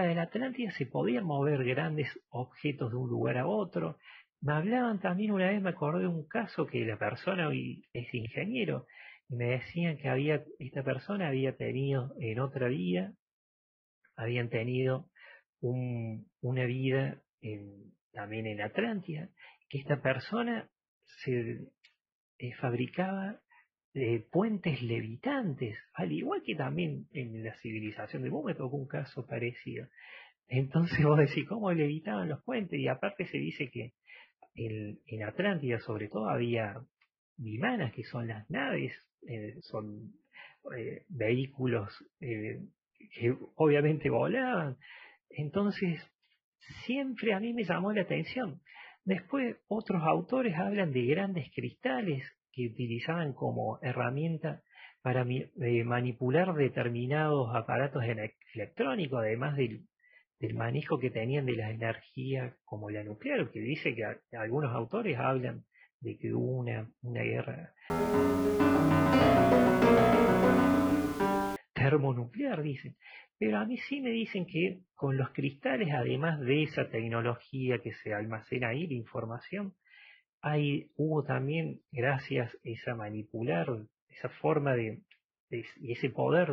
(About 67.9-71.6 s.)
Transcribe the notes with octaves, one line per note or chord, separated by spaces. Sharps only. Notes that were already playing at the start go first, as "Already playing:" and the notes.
Already playing: E2
G#3
F#2
G#3
G#3
F#2 D4
D#3
F#2
F#2
C4
B1 C#4
F#3
B2 B3
F#3
B1 A#3
B1
B1 A#3
F#3
F#2 B3
F#2
D3
D3
D3
G3